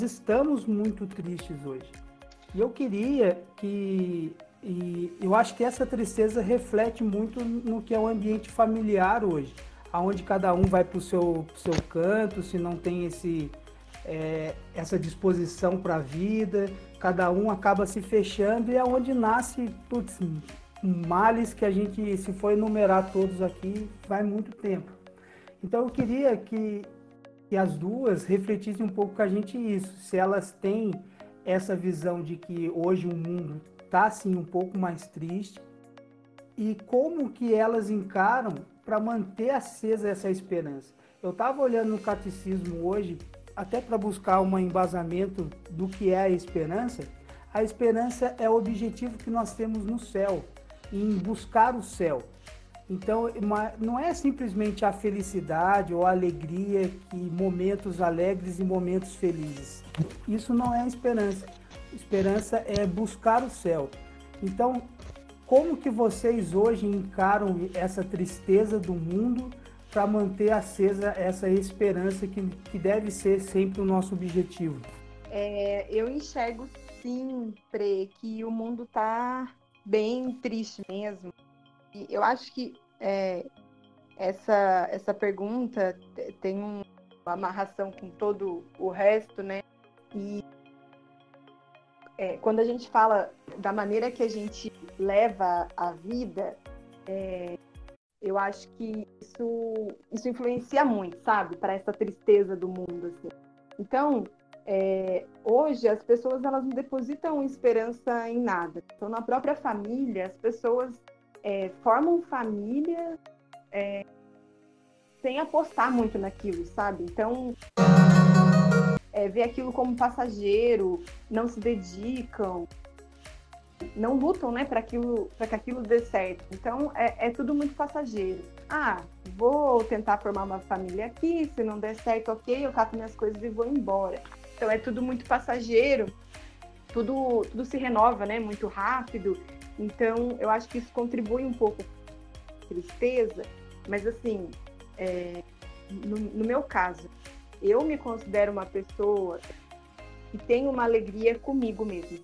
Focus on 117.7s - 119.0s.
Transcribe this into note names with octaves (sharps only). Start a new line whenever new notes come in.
F2 D#3 F#3 A#3
F#4
F4
F#4
F#4
D#5
A#4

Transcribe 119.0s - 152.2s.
é, vê aquilo como passageiro, não se dedicam, não lutam, né, para aquilo, que aquilo dê certo. Então, é, é, tudo muito passageiro. Ah, vou tentar formar uma família aqui, se não der certo, ok, eu cato minhas coisas e vou embora. Então, é tudo muito passageiro, tudo, tudo se renova, né, muito rápido. Então, eu acho que isso contribui um pouco tristeza, mas assim, é, no, no meu caso, eu me considero uma pessoa que tem uma alegria comigo mesmo,